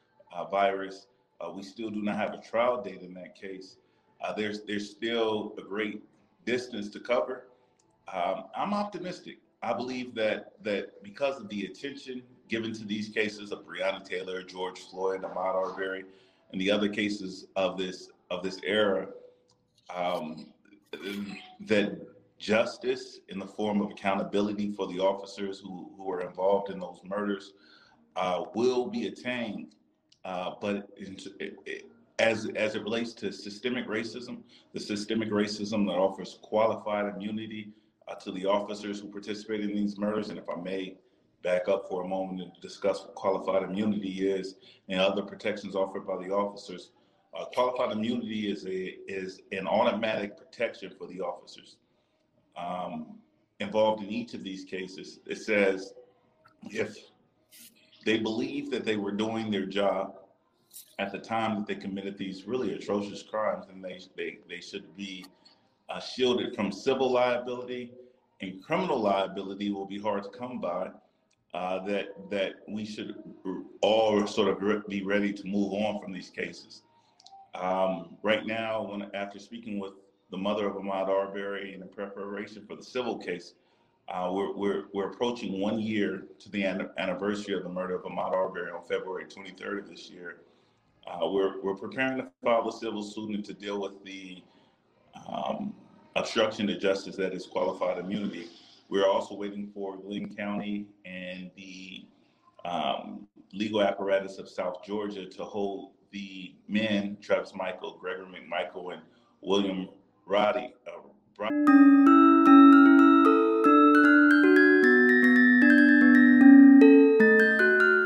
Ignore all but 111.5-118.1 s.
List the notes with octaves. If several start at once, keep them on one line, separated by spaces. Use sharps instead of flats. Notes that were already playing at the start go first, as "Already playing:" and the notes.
Already playing: D4
C#4 D#6
E4 E6
C#4 E6
F6
E4
E6
A4 D#6
D4 E6
F#6
D4 F6
G6
F#4
G#6
B3 A6
A#6
B3 A#6
A6
D4 G#6
G6
G#6
A6
B3
A#6
C#4
A4
A3 A6
G6
F#4 F#6
F6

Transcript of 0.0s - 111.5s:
uh, virus, uh, we still do not have a trial date in that case. Uh, there's there's still a great distance to cover. Um, I'm optimistic. I believe that that because of the attention given to these cases of Breonna Taylor, George Floyd, Ahmaud Arbery, and the other cases of this of this era, um, that justice in the form of accountability for the officers who, who are involved in those murders uh, will be attained. Uh, but it, it, as as it relates to systemic racism, the systemic racism that offers qualified immunity uh, to the officers who participated in these murders, and if I may back up for a moment and discuss what qualified immunity is and other protections offered by the officers. Uh, qualified immunity is a is an automatic protection for the officers um, involved in each of these cases. It says if they believe that they were doing their job at the time that they committed these really atrocious crimes, then they they, they should be uh, shielded from civil liability and criminal liability will be hard to come by. Uh, that that we should all sort of be ready to move on from these cases. Um, right now, when after speaking with the mother of Ahmaud Arbery in preparation for the civil case, uh, we're, we're, we're approaching one year to the an- anniversary of the murder of Ahmaud Arbery on February 23rd of this year. Uh, we're, we're preparing to file the civil suit and to deal with the um, obstruction to justice that is qualified immunity. We're also waiting for Glynn County and the um, legal apparatus of South Georgia to hold the men, Travis McMichael, Gregory McMichael, and William Roddy, uh,